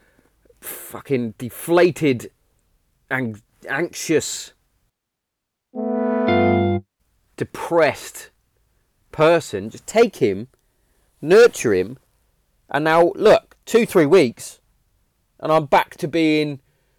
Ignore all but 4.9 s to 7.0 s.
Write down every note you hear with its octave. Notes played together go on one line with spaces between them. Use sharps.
A3 B3
G2 F4 F5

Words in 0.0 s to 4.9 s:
fucking deflated and anxious,